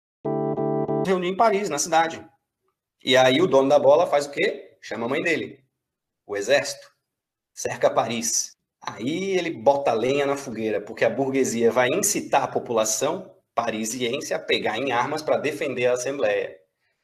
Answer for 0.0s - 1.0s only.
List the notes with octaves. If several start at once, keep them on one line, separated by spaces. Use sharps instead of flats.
D3 A3 E4 G4
D3 A3 E4 G4
D3 A3 E4 G4